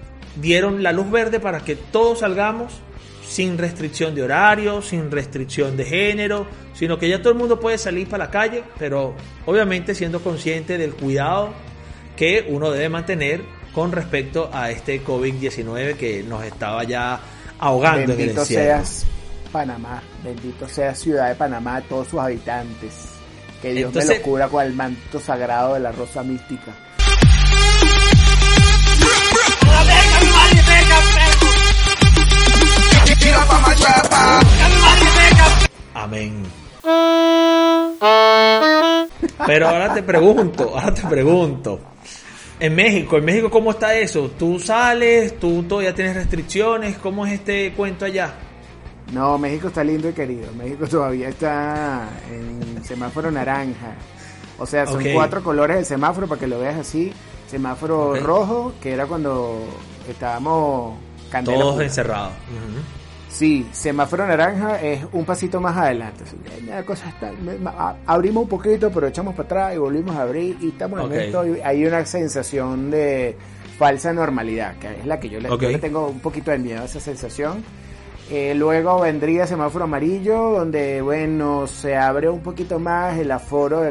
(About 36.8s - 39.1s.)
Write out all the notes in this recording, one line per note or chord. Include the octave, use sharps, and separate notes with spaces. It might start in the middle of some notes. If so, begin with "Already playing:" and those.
E4
A3
D#4
E4